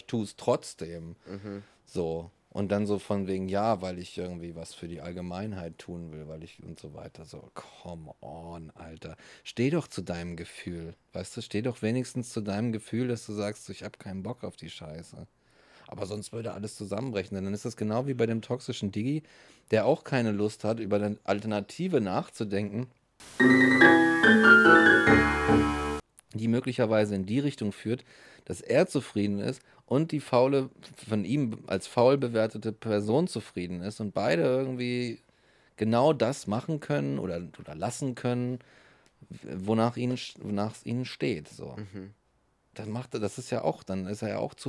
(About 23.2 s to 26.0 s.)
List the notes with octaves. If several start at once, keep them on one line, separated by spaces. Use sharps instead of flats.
C3 A#6
B6
A#6
B6
E3 G#6 A#6
A3 G6 A6
F6 G6
E3 E6 F#6
A6
F#6 G#6
D2 A#6 C7
D2